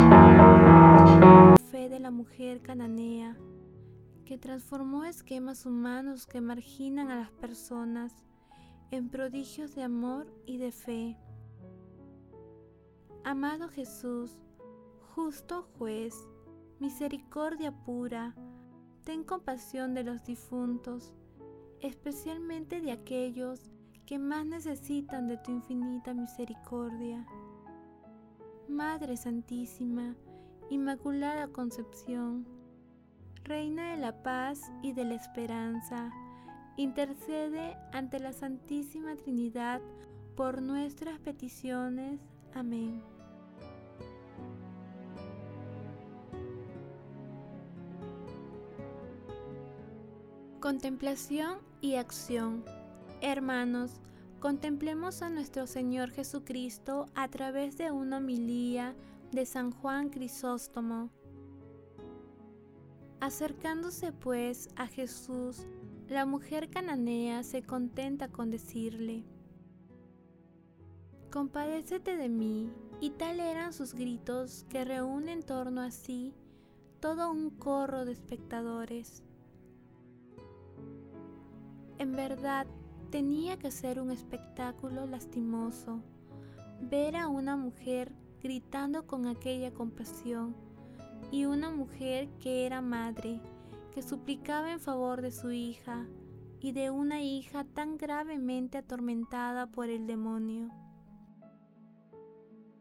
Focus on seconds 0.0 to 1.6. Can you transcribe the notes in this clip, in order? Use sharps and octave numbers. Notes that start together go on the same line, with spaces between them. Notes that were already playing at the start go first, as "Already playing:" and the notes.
Already playing: D#2 E3
F#2
F#2
E3
F#2
F#3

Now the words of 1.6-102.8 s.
fe de la mujer cananea, que transformó esquemas humanos que marginan a las personas en prodigios de amor y de fe. Amado Jesús, justo juez, misericordia pura, ten compasión de los difuntos, especialmente de aquellos que más necesitan de tu infinita misericordia. Madre Santísima, Inmaculada Concepción, Reina de la paz y de la esperanza, intercede ante la Santísima Trinidad por nuestras peticiones. Amén. Contemplación y acción. Hermanos, contemplemos a nuestro Señor Jesucristo a través de una homilía de San Juan Crisóstomo. Acercándose pues a Jesús, la mujer cananea se contenta con decirle, Compadécete de mí, y tal eran sus gritos que reúne en torno a sí todo un corro de espectadores. En verdad, Tenía que ser un espectáculo lastimoso ver a una mujer gritando con aquella compasión y una mujer que era madre, que suplicaba en favor de su hija y de una hija tan gravemente atormentada por el demonio.